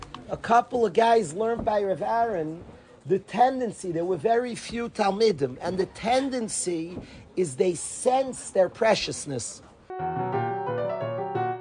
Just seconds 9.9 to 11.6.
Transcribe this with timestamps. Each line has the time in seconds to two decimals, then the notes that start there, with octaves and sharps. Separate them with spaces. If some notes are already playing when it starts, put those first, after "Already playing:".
Already playing: F#4
9.99 E2
10.16 B2 F#3
10.32 A#2 G4
10.50 F#3
10.66 A#2 B4
10.78 D5
10.84 F#3
10.89 E5
11.00 A#2 C#5
11.18 F#3 G4
11.35 A#2 F#4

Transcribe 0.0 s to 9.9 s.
A couple of guys learned by Rav Aaron the tendency, there were very few Talmidim, and the tendency is they sense their preciousness.